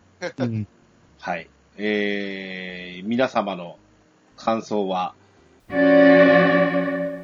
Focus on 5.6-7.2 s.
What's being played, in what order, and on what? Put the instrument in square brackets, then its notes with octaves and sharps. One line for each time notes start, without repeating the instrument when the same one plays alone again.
[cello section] F3 C#4 F#4 D5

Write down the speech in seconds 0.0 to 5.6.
た。うん。はい。えー、皆様の感想は、